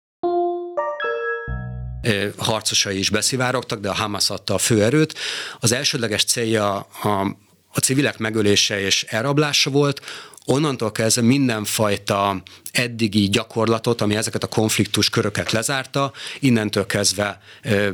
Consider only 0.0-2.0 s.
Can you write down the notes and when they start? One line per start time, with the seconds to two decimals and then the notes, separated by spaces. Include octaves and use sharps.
0.23 F4
0.77 D5 A#5
1.00 A#4 E6 G#6
1.48 B1